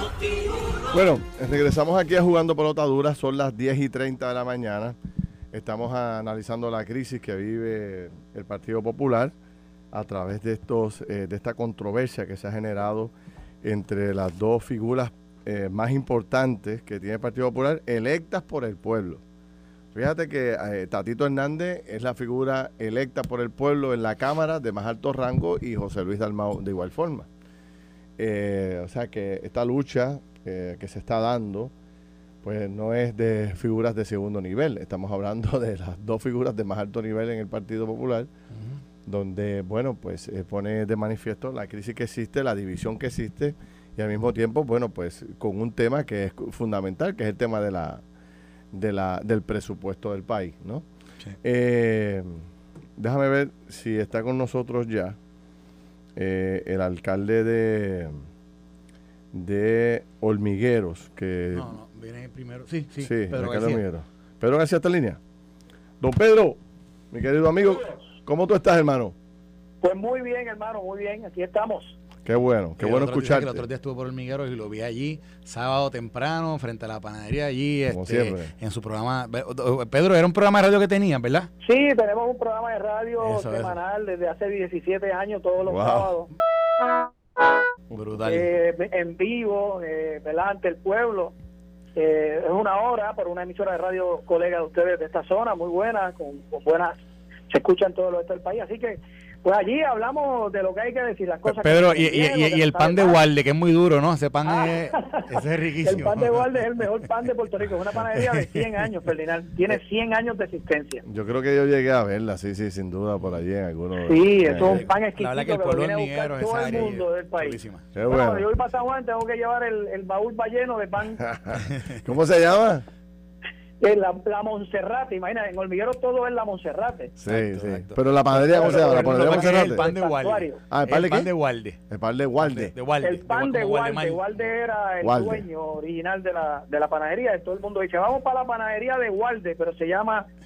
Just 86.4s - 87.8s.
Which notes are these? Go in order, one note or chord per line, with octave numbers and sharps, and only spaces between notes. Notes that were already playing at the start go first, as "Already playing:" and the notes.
Already playing: E5
B3 E4
G#3 C#4 E4 B4